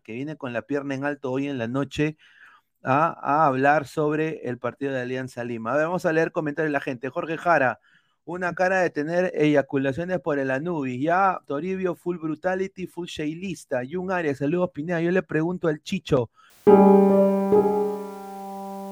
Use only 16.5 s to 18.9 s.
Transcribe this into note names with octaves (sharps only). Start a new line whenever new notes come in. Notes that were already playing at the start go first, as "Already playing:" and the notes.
G3 G#4
D5
G#4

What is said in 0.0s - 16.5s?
que viene con la pierna en alto hoy en la noche a, hablar sobre el partido de Alianza Lima. A ver, vamos a leer comentarios de la gente. Jorge Jara, una cara de tener eyaculaciones por el Anubis, ya Toribio, full brutality, full shailista, un área saludos Pineda, yo le pregunto al Chicho,